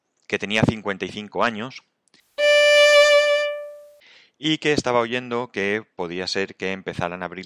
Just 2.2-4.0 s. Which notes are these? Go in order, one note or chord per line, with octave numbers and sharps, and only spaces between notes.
D5